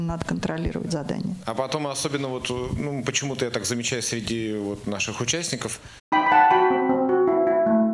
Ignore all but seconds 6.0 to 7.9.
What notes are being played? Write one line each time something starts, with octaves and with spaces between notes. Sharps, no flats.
D#4 G5 B5
B5
D#4 F#5 A5
F#4 G5 B5
C4
C4
F#4
E4
E4
A3